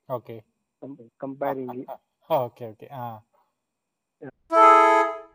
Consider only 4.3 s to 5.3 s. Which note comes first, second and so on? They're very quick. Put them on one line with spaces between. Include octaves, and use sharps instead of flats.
E4 A4 G#4